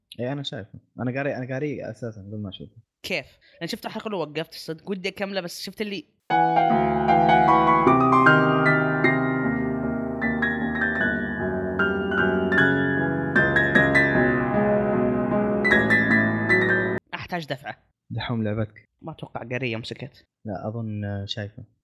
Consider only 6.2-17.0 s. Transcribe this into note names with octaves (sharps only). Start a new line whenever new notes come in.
E3 F#5 G#5
F5 G5
D2
E3 F5 G5
F#5 G#5
E3 B5 C#6
B5 C#6
C3 D6
D#6
C6 D6
D#3 F6 G6
D#3 A6 B6
C3 A#6 C7
D#2
D#2
D#2 A6 B6
G#6 A#6
D#2
A#6
G6 A6
A6
G1 F#6 G#6
F#2
G3 F6 G6
F#6
F#2 F6 G6
A6
C#3 F#6 G#6
E3
C#2 G6 A6
G#6 A#6
C#2 G#6 A#6
A6 B6
B1
G#3
B1
G#3
B6
A1 G#6 A#6
A6 B6
A2 A6 B6
F#3 A6 B6
A#6
G6 A6